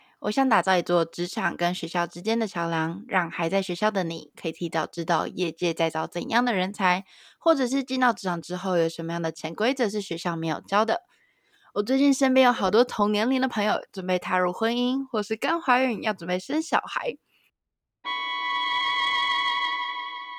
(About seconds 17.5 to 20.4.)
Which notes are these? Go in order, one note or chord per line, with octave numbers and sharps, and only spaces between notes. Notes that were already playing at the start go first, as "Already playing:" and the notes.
B5 C#6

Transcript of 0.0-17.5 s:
我想打造一座职场跟学校之间的桥梁，让还在学校的你可以提早知道业界在招怎样的人才，或者是进到职场之后有什么样的潜规则是学校没有教的。我最近身边有好多同年龄的朋友准备踏入婚姻，或是刚怀孕要准备生小孩。